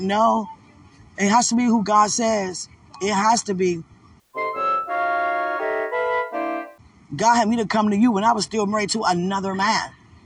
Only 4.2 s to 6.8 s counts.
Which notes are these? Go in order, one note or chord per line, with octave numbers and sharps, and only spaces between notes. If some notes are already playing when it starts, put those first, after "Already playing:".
C3 D#4 A4 C6
C2 F2 C#5 E6
D#4 F4 F#4 C#5 F5
D#4 G4 A4 A#4 C#5 E5
A4 B4 E5 F5 B5
A#3 D4 E4 G4 C5 E5